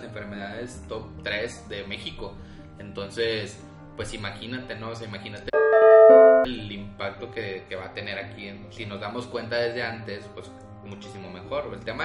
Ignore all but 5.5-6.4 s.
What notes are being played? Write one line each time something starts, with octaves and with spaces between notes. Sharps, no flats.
A4 D5
E5
A4
E5
C4 C5